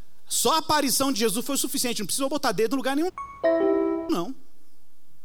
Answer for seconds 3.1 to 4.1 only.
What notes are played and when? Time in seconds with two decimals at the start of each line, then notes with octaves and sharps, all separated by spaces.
3.18 C#6
3.44 E4 C5 E5 A#6
3.60 D#4 G4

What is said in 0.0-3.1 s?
Só a aparição de Jesus foi o suficiente, não precisou botar dedo em lugar nenhum,